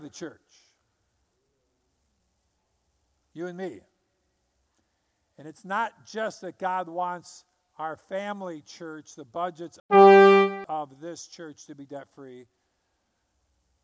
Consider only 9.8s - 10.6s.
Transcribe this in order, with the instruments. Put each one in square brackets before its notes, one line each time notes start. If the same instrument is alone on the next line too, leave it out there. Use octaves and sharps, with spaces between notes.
[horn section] G3 G4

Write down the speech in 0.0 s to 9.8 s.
the church. You and me. And it's not just that God wants our family church, the budgets